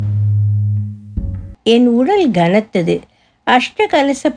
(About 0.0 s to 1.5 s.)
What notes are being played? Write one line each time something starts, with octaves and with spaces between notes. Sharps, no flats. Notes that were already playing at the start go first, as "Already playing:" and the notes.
Already playing: G#2
F#2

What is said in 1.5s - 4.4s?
என் உடல் கனத்தது. அஷ்டகலச